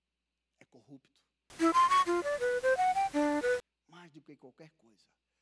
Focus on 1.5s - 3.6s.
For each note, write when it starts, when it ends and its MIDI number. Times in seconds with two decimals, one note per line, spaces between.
1.60 1.71 64
1.74 1.89 84
1.89 2.02 85
2.07 2.23 65
2.24 2.38 74
2.40 2.58 71
2.63 2.76 72
2.77 2.91 78
2.95 3.06 79
3.14 3.42 62
3.42 3.53 71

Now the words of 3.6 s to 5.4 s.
mais do que qualquer coisa.